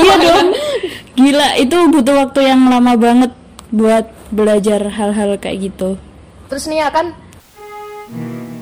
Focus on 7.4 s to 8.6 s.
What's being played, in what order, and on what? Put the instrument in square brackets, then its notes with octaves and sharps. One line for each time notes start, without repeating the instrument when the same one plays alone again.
[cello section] G#4
B2 D#3 E3 A#3